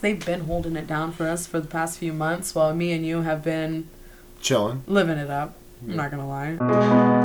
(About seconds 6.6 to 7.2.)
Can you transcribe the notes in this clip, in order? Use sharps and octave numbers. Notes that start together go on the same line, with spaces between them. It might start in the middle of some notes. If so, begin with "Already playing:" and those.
Already playing: B2
G#3
B3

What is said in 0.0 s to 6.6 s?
They've been holding it down for us for the past few months, while me and you have been chilling. living it up. I'm not gonna lie.